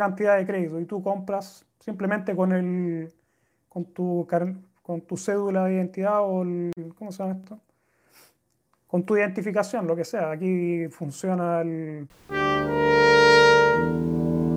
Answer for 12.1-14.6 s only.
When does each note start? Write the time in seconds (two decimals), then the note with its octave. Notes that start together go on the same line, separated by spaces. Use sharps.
12.31 D2 D3 G3 G4
12.66 A#4
13.74 E2 D3 G3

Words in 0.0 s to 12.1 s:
cantidad de crédito y tú compras simplemente con el con tu con tu cédula de identidad o el, ¿cómo se llama esto? Con tu identificación, lo que sea. Aquí funciona el